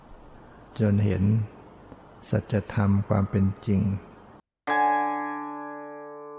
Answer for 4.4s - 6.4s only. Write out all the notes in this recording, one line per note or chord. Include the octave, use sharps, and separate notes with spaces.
D3 G#5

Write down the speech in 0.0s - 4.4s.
จนเห็นสัจธรรมความเป็นจริง